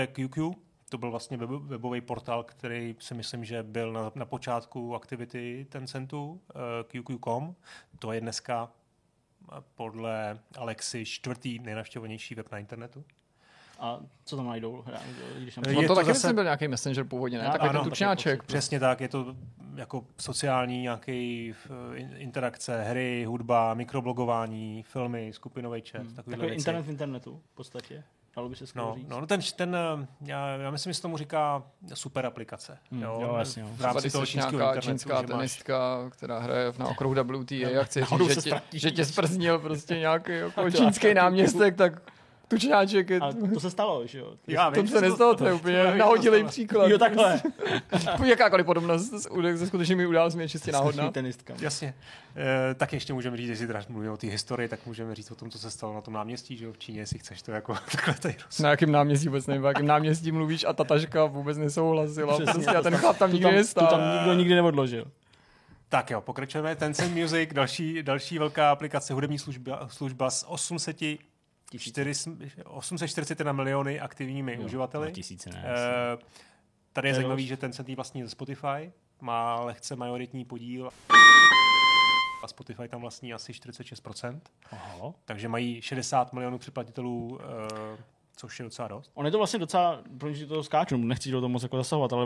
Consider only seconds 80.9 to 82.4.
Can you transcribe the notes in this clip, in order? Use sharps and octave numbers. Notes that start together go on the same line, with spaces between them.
D6 A#6
C6